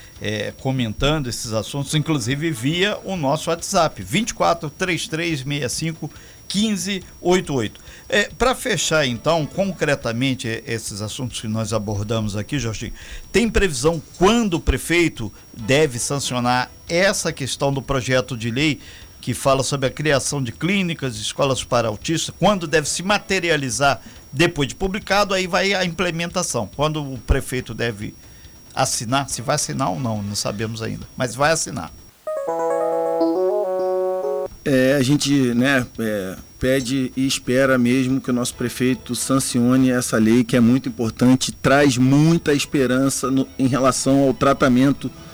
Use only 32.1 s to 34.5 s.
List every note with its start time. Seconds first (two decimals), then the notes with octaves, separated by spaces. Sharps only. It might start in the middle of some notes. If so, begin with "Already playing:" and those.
32.27 D#5
32.37 C#5
32.47 E3 B4
32.59 B4
32.70 C#5
32.81 D#5
32.92 C#5
33.06 C#5
33.21 E3 E4
33.35 F#3 F#4
33.50 G#3
33.64 F#3
33.79 F#4
34.23 F#3 G#4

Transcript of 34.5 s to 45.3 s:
É, a gente né, é, pede e espera mesmo que o nosso prefeito sancione essa lei que é muito importante, traz muita esperança no, em relação ao tratamento